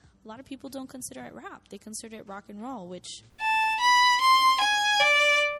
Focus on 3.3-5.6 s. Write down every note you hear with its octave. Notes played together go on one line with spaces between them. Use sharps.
A5
B5
C6
G#5
D5